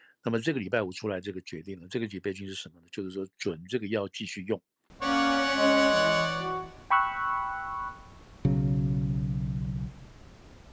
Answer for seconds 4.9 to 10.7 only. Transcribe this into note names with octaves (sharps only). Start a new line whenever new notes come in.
A#3 C#4 C#5 D5 F#5
G#3
E3
F#4
G5 B5 C#6 E6 F#6
B1 C#3 F#3